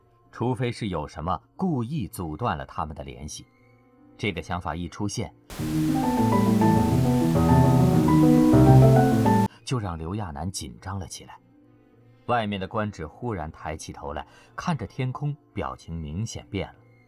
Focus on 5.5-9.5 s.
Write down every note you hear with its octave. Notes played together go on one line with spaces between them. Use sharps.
D#2
D#3
C4
G5
B3 A5
A2 A5
G3 B5
A2
E3 A5
E2
C3
B3
E3
E2
C3 A5
E2
F#3
D#2
D#3 B5
B3
D#3
C2
C3 G5
A3 E5
C4 F#5
A2
G3 A5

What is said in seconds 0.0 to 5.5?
除非是有什么故意阻断了他们的联系。这个想法一出现，